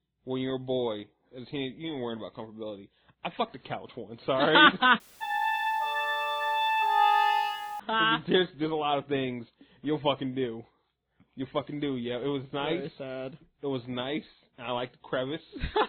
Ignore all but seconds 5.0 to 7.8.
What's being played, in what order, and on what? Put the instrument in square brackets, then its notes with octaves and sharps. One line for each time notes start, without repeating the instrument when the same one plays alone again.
[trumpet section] G#5 [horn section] A5
[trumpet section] A4 D5
G#4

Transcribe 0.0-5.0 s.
when you're a boy, as a teenager, you ain't worried about comfortability. I fucked the couch once, Sorry,